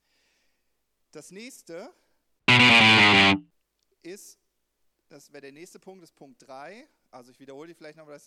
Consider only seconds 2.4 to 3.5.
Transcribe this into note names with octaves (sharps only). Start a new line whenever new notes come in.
B2
B2
A#2
A2
G#2
G2